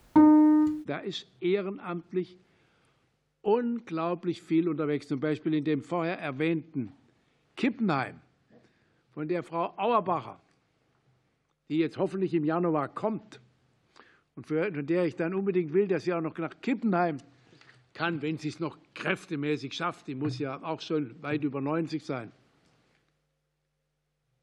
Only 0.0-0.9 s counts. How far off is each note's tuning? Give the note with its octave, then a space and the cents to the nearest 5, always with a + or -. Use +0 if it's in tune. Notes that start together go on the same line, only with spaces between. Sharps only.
D#4 -35